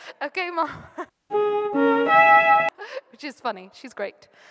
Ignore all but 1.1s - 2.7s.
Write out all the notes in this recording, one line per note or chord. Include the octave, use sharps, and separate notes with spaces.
G#4
C#4 A#4
E5 G#5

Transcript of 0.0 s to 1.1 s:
okay, mom,